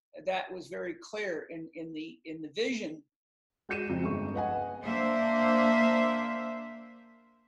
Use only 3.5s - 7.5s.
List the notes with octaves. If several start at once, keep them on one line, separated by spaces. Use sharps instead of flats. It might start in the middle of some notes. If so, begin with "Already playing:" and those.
G#3 F#4 G6 C#7 D#7 E7
F2 C#3
G1 G#3 C#6
B4 D#5 F#5 G#5
A#3 D4 C5 E5